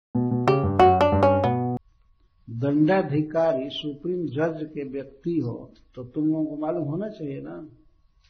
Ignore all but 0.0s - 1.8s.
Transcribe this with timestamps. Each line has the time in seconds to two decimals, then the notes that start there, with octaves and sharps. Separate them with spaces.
0.15 B2
0.31 B2
0.47 C#3 G4
0.63 G2
0.79 F#2 F#4
1.01 D4
1.12 G2
1.23 C#4
1.44 B2 B3